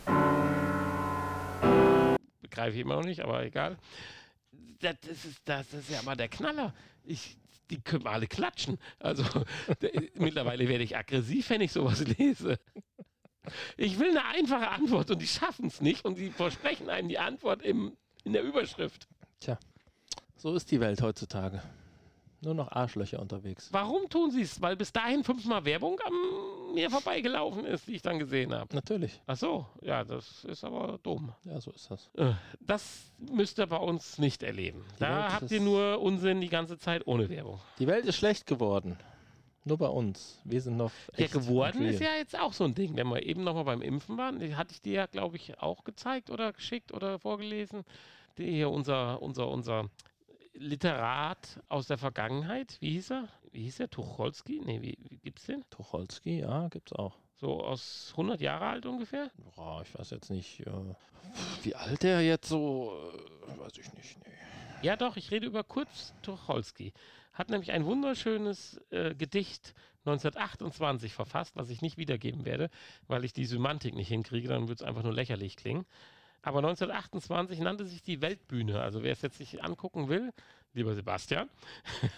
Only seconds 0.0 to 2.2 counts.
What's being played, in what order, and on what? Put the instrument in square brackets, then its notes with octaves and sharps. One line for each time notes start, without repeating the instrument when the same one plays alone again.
[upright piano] F#1 F#2 D3
C2 C3 E3 B3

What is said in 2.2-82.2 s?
begreife ich immer noch nicht, aber egal. Das, das, ist, das ist ja mal der Knaller. Ich, die können alle klatschen. Also mittlerweile werde ich aggressiv, wenn ich sowas lese. Ich will eine einfache Antwort und die schaffen es nicht und die versprechen einem die Antwort im, in der Überschrift. Tja, so ist die Welt heutzutage nur noch Arschlöcher unterwegs. Warum tun sie es? Weil bis dahin fünfmal Werbung an mir vorbeigelaufen ist, die ich dann gesehen habe. Natürlich. Ach so, ja, das ist aber dumm. Ja, so ist das. Äh, das müsst ihr bei uns nicht erleben. Die da Welt habt ihr nur Unsinn die ganze Zeit ohne Werbung. Die Welt ist schlecht geworden. Nur bei uns. Wir sind noch. Ja, geworden ist ja jetzt auch so ein Ding. Wenn wir eben nochmal beim Impfen waren, hatte ich dir ja, glaube ich, auch gezeigt oder geschickt oder vorgelesen. Die hier unser, unser, unser Literat aus der Vergangenheit. Wie hieß er? Wie hieß er? Tucholsky? Nee, wie, wie gibt's den? Tucholsky, ja, gibt's auch. So aus 100 Jahre alt ungefähr? Boah, ich weiß jetzt nicht, äh, wie alt der jetzt so, äh, weiß ich nicht, nee. Ja, doch, ich rede über Kurz Tucholsky. Hat nämlich ein wunderschönes äh, Gedicht 1928 verfasst, was ich nicht wiedergeben werde, weil ich die Semantik nicht hinkriege, dann wird es einfach nur lächerlich klingen. Aber 1928 nannte sich die Weltbühne. Also wer es jetzt sich angucken will, lieber Sebastian,